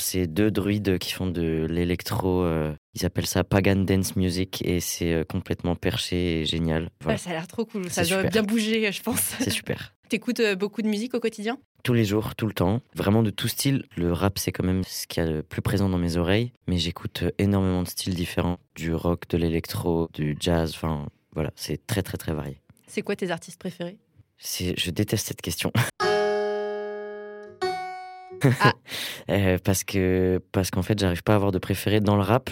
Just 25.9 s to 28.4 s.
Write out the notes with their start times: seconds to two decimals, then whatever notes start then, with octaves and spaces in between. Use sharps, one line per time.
26.00 G#3 F#4 G#4
27.62 F#4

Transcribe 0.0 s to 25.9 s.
C'est deux druides qui font de l'électro. Euh, ils appellent ça Pagan Dance Music et c'est complètement perché et génial. Voilà. ça a l'air trop cool. Ça doit bien bouger, je pense. C'est super. T'écoutes beaucoup de musique au quotidien? Tous les jours, tout le temps, vraiment de tout style. Le rap, c'est quand même ce qui a le plus présent dans mes oreilles, mais j'écoute énormément de styles différents, du rock, de l'électro, du jazz, enfin voilà, c'est très très très varié. C'est quoi tes artistes préférés? Je déteste cette question.